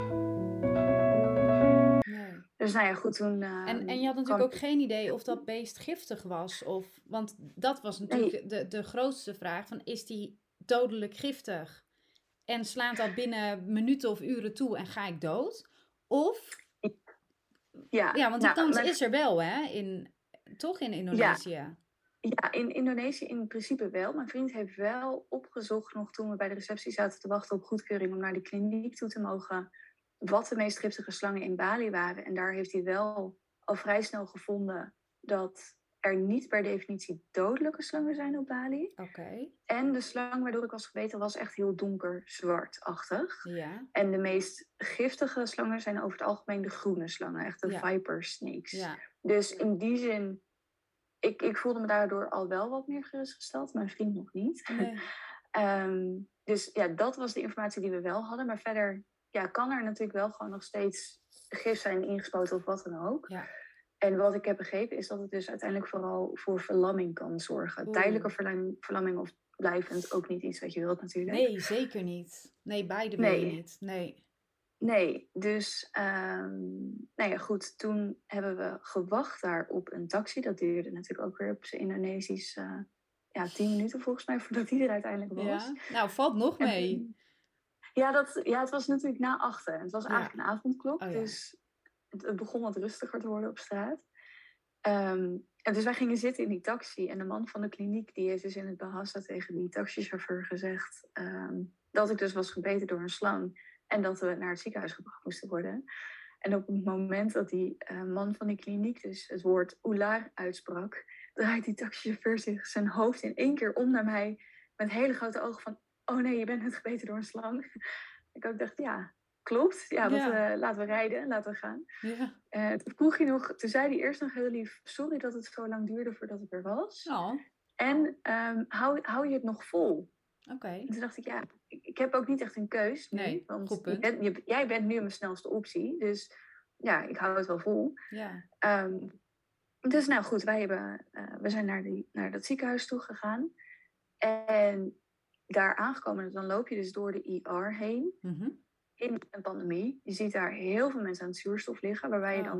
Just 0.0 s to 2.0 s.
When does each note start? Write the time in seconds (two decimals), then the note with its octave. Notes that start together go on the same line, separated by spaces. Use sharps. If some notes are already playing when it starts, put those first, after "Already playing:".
Already playing: A2 B4 B5
0.10 E4
0.37 F#3
0.63 B2 C#5
0.76 E5
0.88 B2 C#5
0.99 E5
1.11 A3 C#5
1.24 E5
1.36 B2 C#5
1.48 E5
1.61 C#4 C#5
1.67 B2